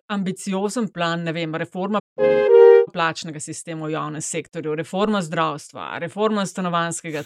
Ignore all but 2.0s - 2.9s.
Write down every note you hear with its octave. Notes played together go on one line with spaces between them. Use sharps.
F2 D#3 A#3 G#4 C5
G4 A#4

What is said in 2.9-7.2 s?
plačnega sistema v javnem sektorju, reforma zdravstva, reforma stanovanskega